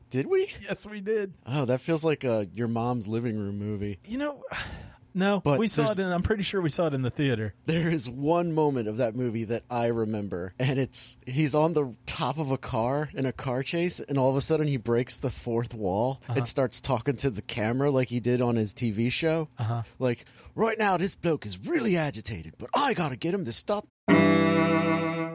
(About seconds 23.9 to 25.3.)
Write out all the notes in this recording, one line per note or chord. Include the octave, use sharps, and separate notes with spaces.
G2 E3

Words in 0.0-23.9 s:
Did we? yes, we did. Oh, that feels like a your mom's living room movie. You know, no, But we saw it. In, I'm pretty sure we saw it in the theater. There is one moment of that movie that I remember, and it's he's on the top of a car in a car chase, and all of a sudden he breaks the fourth wall and starts talking to the camera like he did on his TV show. Uh-huh. Like, right now, this bloke is really agitated, but I gotta get him to stop